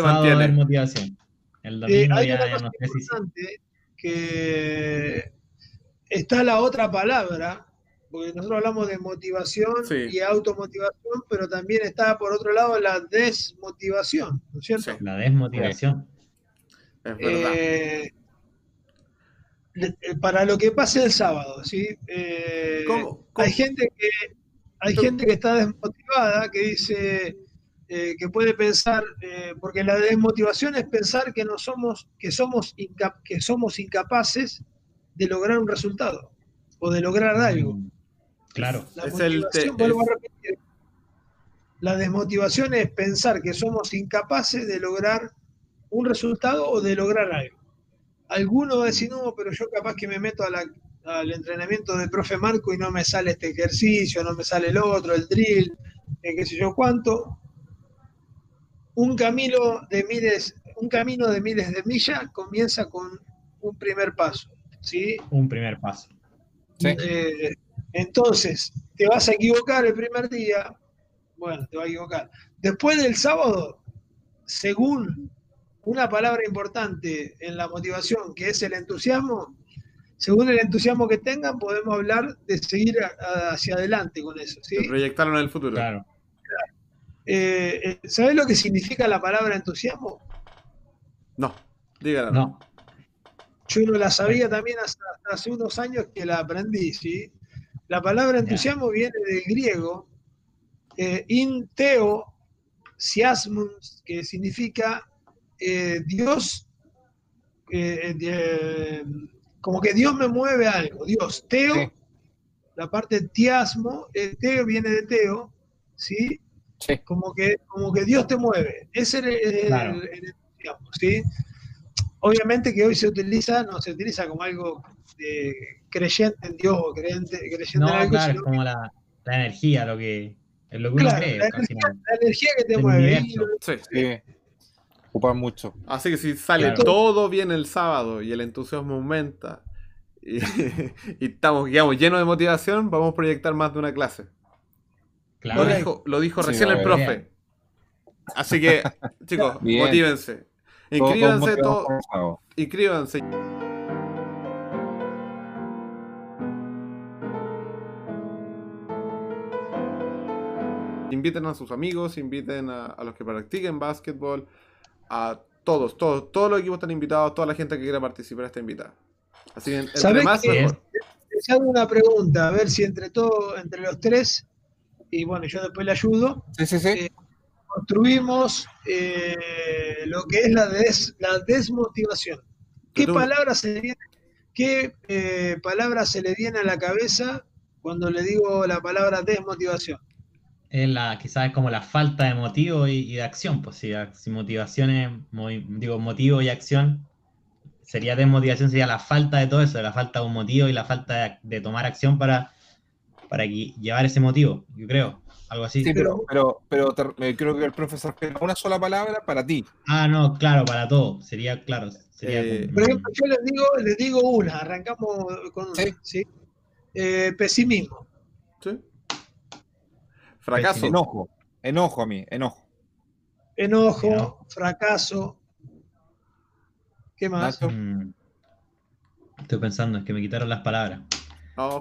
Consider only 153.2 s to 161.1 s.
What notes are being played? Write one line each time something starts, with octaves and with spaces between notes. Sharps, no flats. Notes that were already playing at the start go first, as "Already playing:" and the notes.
Already playing: G2 D#3 G3 B3
B4
A#4
G2 D#3 G3 B3 A#4
B4
C5
A#2 G3 A#3 C5
B4
A#2 G3 A#3
B2 G#3 B3
B2 G#3 B3 A#4
A4
A#4
A2 E3 G#3
A2 E3 G#3 A4
A4
A#4
B4
G2 E3 G#3 B3 C5
B4
A4
G2 E3 G#3 B3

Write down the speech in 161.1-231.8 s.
inviten a sus amigos, inviten a, a los que practiquen básquetbol, a todos, todos, todos los equipos están invitados, toda la gente que quiera participar está invitada. Así que entre ¿Sabés más mejor. Les hago una pregunta, a ver si entre todos, entre los tres, y bueno, yo después le ayudo, Sí, sí, sí. Eh, construimos eh, lo que es la, des- la desmotivación. ¿Qué Pero- palabra se le viene, qué, eh, palabra se le viene a la cabeza cuando le digo la palabra desmotivación? Es la, quizás es como la falta de motivo y, y de acción, pues si, si motivación es, movi- digo, motivo y acción, sería desmotivación, sería la falta de todo eso, la falta de un motivo y la falta de, de tomar acción para, para llevar ese motivo, yo creo, algo así. Sí, pero, pero, pero te- creo que el profesor tiene una sola palabra para ti. Ah, no, claro, para todo, sería, claro, sería Eh, como- Por ejemplo, yo les digo, les digo una, arrancamos con una, Sí. ¿sí? Eh, pesimismo. ¿sí? Fracaso. Enojo. Enojo a mí, enojo. enojo, Enojo. fracaso. ¿Qué más? Mm. Estoy pensando, es que me quitaron las palabras. No,